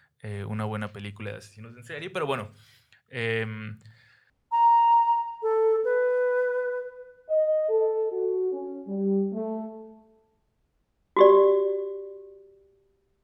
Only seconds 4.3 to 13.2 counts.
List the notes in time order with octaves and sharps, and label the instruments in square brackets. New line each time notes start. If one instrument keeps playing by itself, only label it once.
[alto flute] A#5
A4
B4
[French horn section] D#5
A4
F#4
C#4
G3
A3
[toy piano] F#4 G4 D5